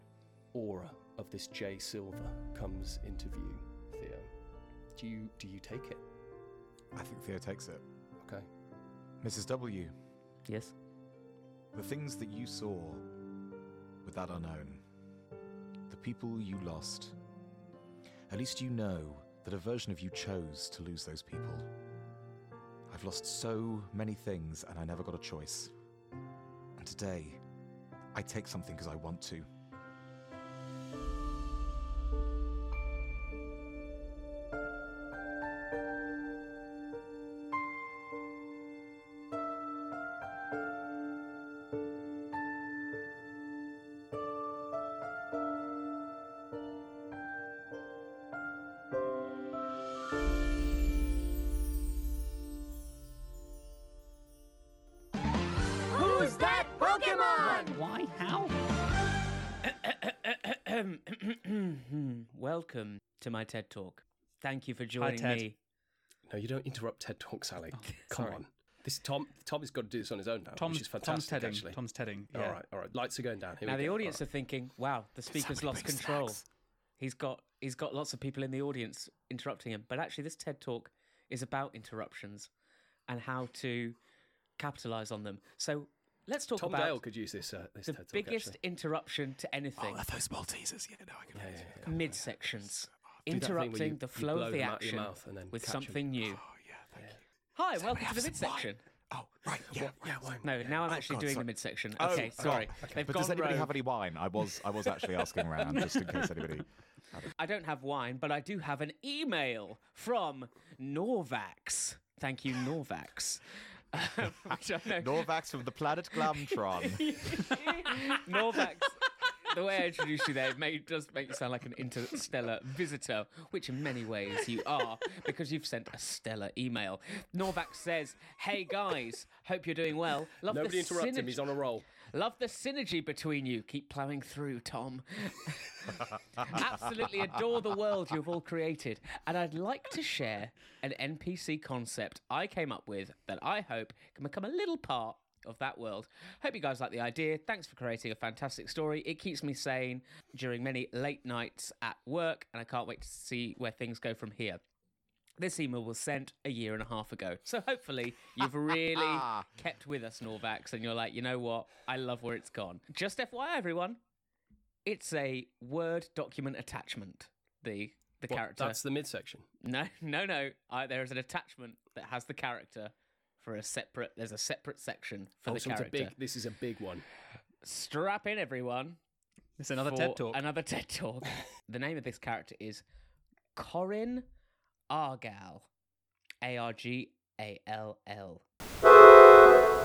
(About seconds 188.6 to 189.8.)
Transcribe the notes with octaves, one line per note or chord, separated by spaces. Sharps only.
F#4 G#4 A4 B4 C5 E5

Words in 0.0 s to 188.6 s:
aura of this Jay silver comes into view. Theo, do you do you take it? I think Theo takes it. Okay. Mrs. W, Yes. the things that you saw with that unknown, the people you lost, at least you know that a version of you chose to lose those people. I've lost so many things and I never got a choice. And today, I take something because I want to. Welcome to my TED Talk. Thank you for joining Ted. me. No, you don't interrupt TED Talk, Sally. Oh, Come sorry. on. This Tom Tom has got to do this on his own now, Tom's which is Tom's fantastic. tedding. actually. Tom's tedding. All Yeah. right, all right. Lights are going down. Here Now we the go. audience All are thinking, "Wow, the speaker's many lost control. snacks. He's got he's got lots of people in the audience interrupting him." But actually, this TED Talk is about interruptions and how to capitalize on them. So let's talk right. Tom about Dale could use this uh, this the TED Talk. biggest actually. interruption to anything: Oh, those Maltesers? Yeah, no, I can Yeah, yeah, yeah. midsections, Do that interrupting you- the flow of the them action mouth and then with catch 'em. something new. Oh, yeah, thank you. Hi, welcome to the some midsection. Oh, right, yeah, yeah. No, now I'm Oh, actually God, doing sorry. the midsection. Oh, Okay, sorry. God. They've But does anybody rogue. have any wine? I was, I was actually asking around just in case anybody. I don't have wine, but I do have an email from Norvax. Thank you, Norvax. Which I know Norvax from the planet Glamtron. Norvax. The way I introduced you there may, does make you sound like an interstellar visitor, which in many ways you are, because you've sent a stellar email. Norvax says, Hey guys, hope you're doing well. Love Nobody the interrupt him. He's on a roll. Love the synergy between you. Keep ploughing through, Tom. Absolutely adore the world you've all created. And I'd like to share an NPC concept I came up with that I hope can become a little part of that world. Hope you guys like the idea. Thanks for creating a fantastic story. It keeps me sane during many late nights at work, and I can't wait to see where things go from here. This email was sent a year and a half ago. So hopefully you've really kept with us, Norvax, and you're like, you know what? I love where it's gone. Just FYI, everyone, it's a Word document attachment. The the What, character. That's the midsection. No, no, no. I, there is an attachment that has the character for a separate. There's a separate section for Oh, the so it's a character. big. This is a big one. Strap in, everyone. It's another TED talk. Another TED talk. the name of this character is Corin Argall. A R G A L L.